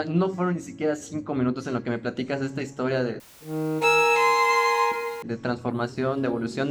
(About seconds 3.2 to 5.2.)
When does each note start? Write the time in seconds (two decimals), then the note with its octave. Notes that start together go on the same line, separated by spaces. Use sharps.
3.43 D#3
3.82 A#4 G#5 A#5 E6
4.18 C6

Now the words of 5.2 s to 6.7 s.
de transformación, de evolución